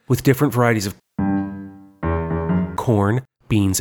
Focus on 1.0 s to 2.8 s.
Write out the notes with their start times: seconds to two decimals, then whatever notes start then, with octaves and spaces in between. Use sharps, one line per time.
1.19 G2
2.03 E2
2.30 E2
2.49 F#2